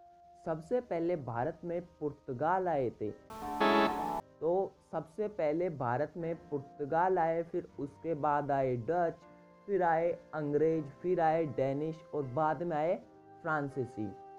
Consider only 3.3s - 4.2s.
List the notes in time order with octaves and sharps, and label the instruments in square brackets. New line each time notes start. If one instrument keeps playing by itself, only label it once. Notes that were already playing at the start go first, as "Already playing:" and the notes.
Already playing: [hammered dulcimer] A3
D3
[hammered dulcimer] F#3 [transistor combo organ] G#3 C#4 E4 A4
[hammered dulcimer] D3
E3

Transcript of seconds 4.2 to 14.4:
तो सबसे पहले भारत में पुर्तगाल आए, फिर उसके बाद आए डच, फिर आए अंग्रेज़, फिर आए डेनिश और बाद में आए फ्रांसीसी।